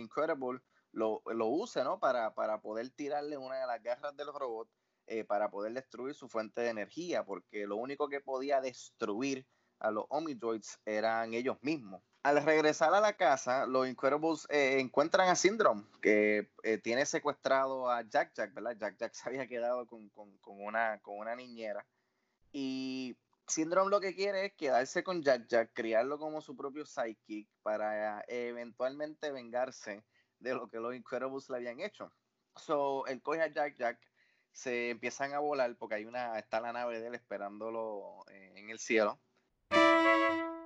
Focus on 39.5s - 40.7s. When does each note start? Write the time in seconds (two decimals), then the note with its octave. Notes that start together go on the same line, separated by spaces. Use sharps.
39.72 E4 D5
40.05 C#5